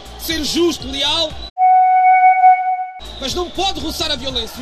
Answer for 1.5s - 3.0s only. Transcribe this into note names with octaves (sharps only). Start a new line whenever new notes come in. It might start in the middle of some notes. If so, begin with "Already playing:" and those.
F#5
F#5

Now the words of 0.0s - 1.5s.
ser justo, leal,